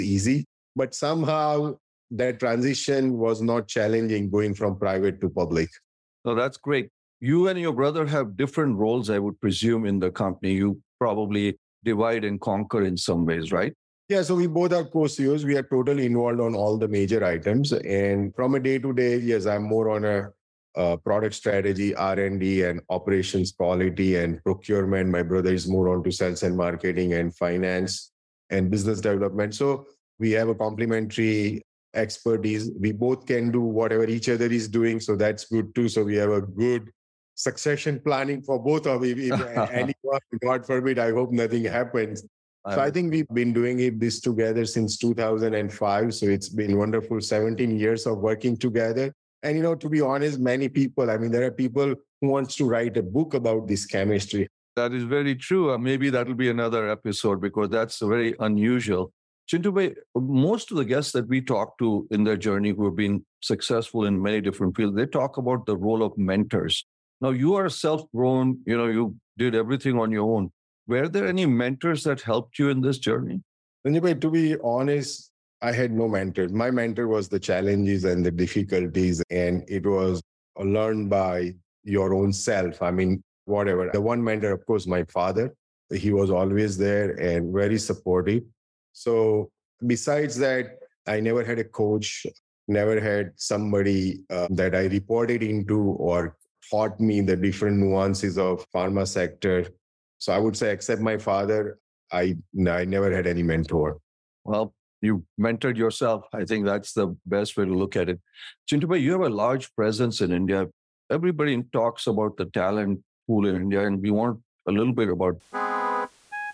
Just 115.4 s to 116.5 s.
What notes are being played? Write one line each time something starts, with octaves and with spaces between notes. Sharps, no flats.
G#3 B3 C4 G#4 B4
G#5